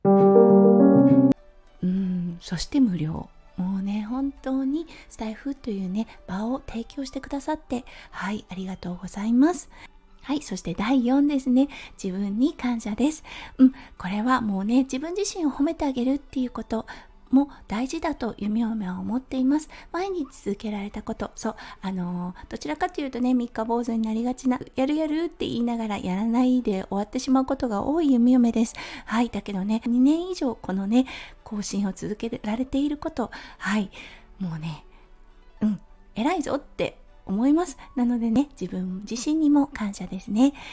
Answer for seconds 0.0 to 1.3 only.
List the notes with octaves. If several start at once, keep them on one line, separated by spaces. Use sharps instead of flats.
G3
G3
A#3
G3
A#3
C#4
C3
C3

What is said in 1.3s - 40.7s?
うんそして無料。もうね本当にスタイフというね場を提供してくださってはいありがとうございます。はい。そして第4ですね。自分に感謝です。うん。これはもうね、自分自身を褒めてあげるっていうこと。も大事だと弓嫁は思っています。毎日続けられたこと。そう。あのー、どちらかというとね、三日坊主になりがちな、やるやるって言いながらやらないで終わってしまうことが多い弓嫁です。はい。だけどね、2年以上このね、更新を続けられていること。はい。もうね、うん、偉いぞって思います。なのでね、自分自身にも感謝ですね。